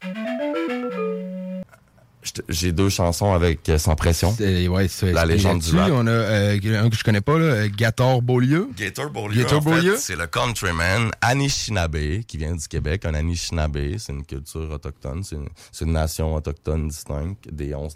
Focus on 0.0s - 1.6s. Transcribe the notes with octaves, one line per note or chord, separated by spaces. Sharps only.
F#3
A3
B3 E5
D4 D5
E4 B4
B3 B4
B4
F#3
A4